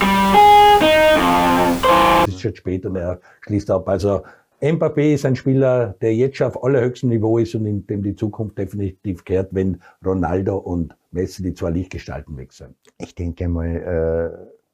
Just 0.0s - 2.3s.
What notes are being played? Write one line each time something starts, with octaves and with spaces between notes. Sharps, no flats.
G3
G#4
D#4
F2
E3 C5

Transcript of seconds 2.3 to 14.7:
ist schon spät und er schließt ab. Also Mbappé ist ein Spieler, der jetzt schon auf allerhöchstem Niveau ist und in dem die Zukunft definitiv kehrt, wenn Ronaldo und Messi die zwei Lichtgestalten weg sind. Ich denke mal, äh,